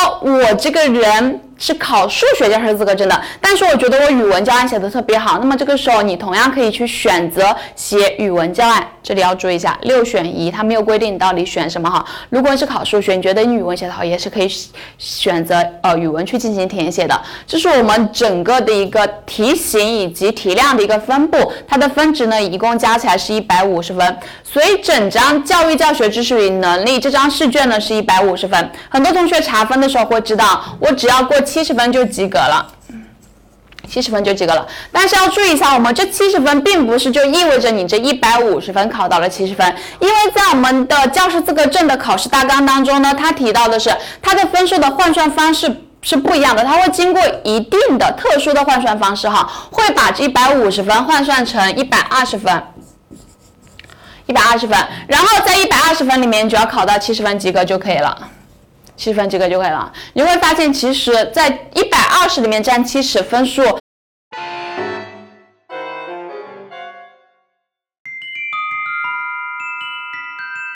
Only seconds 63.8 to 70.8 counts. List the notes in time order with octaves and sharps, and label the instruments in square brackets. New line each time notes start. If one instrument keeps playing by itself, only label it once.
[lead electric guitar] F4 B4 [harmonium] A5
[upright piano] G#2 [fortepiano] F#4 [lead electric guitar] E5
[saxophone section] D#3 E4 F#4 C5 F#5
F3
G#3 C#4 D4 G4 G#4
B2 D3 G3
F#4 C5 C#5 F5 F#5
[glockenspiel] C7
F#7
D7
D#6
C7
F6
B5
E7
F#7
B6
G6
E7